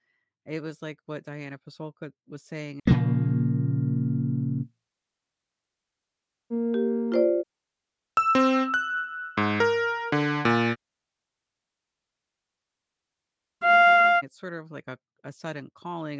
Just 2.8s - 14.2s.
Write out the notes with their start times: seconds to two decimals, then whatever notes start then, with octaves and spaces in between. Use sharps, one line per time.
2.87 A#2 C#3 F3 A#3
6.50 A#3
6.74 G4
7.12 F4 C5 D5
8.17 E6
8.35 C4
8.74 F#6
9.37 G#2
9.60 A#4
10.12 D3
10.45 A#2
13.64 F5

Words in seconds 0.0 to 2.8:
it was like what Diana Pasulka was saying.